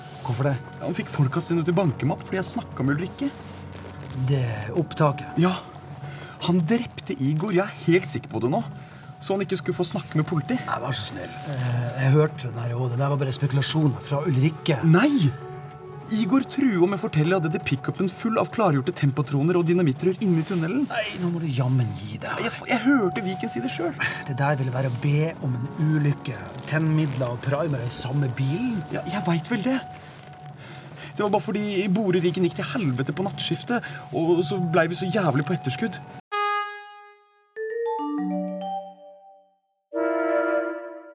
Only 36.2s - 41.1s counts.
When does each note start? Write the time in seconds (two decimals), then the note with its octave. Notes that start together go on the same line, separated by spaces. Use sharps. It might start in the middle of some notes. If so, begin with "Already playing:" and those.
36.32 G#4
37.56 A4
37.70 A#4
37.86 A5
37.99 D4
38.18 F#3
38.31 D5
38.48 D5
38.61 G5
39.93 E4 F4 A#4 D5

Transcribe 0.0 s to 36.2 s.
Hvorfor det? Ja, han fikk folka sine til bankemapp fordi jeg snakka med Ulrikke. Det opptaket? Ja. Han drepte Igor. Jeg er helt sikker på det nå. Så han ikke skulle få snakke med politi. Nei, Vær så snill. Eh, jeg hørte det der, òg. det der var bare spekulasjoner fra Ulrikke. Nei! Igor truer med å fortelle at hadde pickupen full av klargjorte tempotroner og dynamitrør inni tunnelen. Nei, nå må du jammen gi deg. Jeg, jeg hørte Viken si det sjøl. Det der ville være å be om en ulykke. Tennmidler og primer i samme bilen. Ja, jeg veit vel det. Det var bare fordi Boreriken gikk til helvete på nattskiftet, og så blei vi så jævlig på etterskudd.